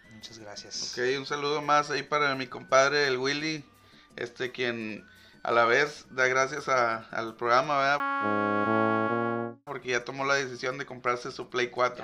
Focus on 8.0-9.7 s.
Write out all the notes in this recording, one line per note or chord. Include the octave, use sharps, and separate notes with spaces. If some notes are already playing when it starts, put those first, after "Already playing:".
Already playing: C#4
G#2
A2
A#2